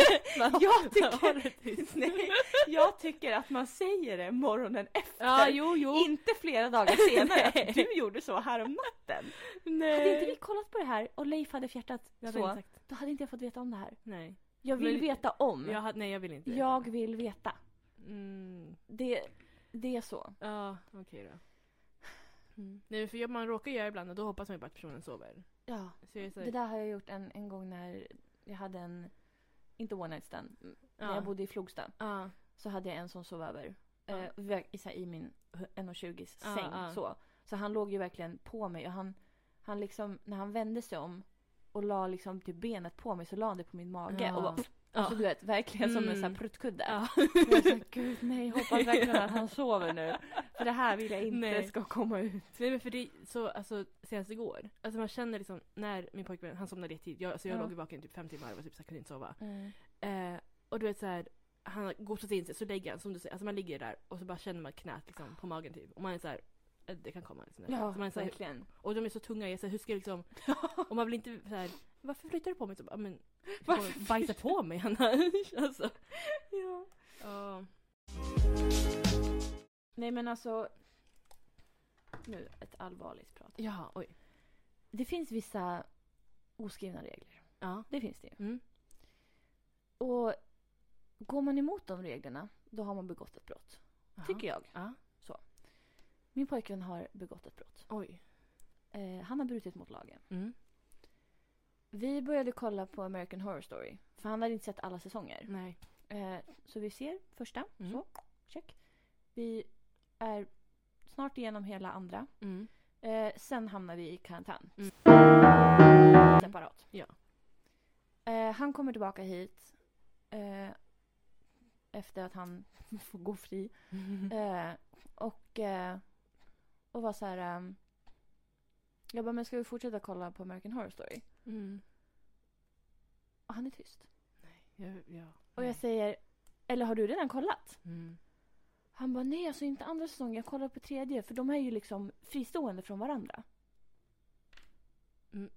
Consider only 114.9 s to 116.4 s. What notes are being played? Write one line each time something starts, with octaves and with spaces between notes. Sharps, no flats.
D#3 A#3 E4
E2
D#3 F#3
E2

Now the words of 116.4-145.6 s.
separat. Ja. Eh, han kommer tillbaka hit. Eh, efter att han får gå fri. Eh, och, eh, och var så här... ehm, jag bara, men ska vi fortsätta kolla på American Horror Story? Mm. Och han är tyst. Ja, ja. Och jag säger, eller har du redan kollat? Mm. Han bara, nej alltså inte andra säsongen, jag kollar på tredje för de är ju liksom fristående från varandra. Mm.